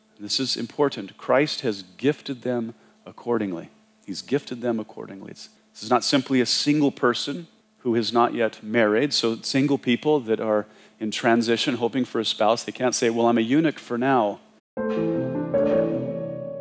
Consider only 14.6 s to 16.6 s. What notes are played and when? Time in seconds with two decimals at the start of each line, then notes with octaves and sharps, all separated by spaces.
14.77 A3 C5
14.97 E3
15.15 C3
15.35 D4
15.54 A3 C#5
15.63 D5
15.71 E3 C#5
15.92 C3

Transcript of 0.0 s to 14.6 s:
this is important. Christ has gifted them accordingly. He's gifted them accordingly. It's, this is not simply a single person who is not yet married. So, single people that are in transition, hoping for a spouse, they can't say, Well, I'm a eunuch for now.